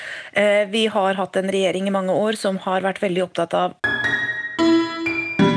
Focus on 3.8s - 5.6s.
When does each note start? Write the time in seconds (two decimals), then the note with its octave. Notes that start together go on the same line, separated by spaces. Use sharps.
3.84 G#6
4.04 A#6
4.59 E4
5.06 D7
5.39 G3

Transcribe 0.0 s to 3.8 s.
Eh, vi har hatt en regjering i mange år som har vært veldig opptatt av